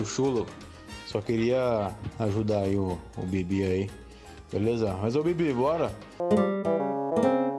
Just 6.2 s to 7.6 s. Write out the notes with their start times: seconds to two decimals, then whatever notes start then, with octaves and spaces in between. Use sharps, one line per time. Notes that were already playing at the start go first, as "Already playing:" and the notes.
Already playing: F3
6.31 G#3
6.37 G3
6.65 E3 G3
6.79 C#3
7.11 E3
7.16 A#3
7.23 C#3 C4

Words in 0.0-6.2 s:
chulo. Só queria ajudar aí o, o Bibi aí. Beleza? Mas ô Bibi, bora.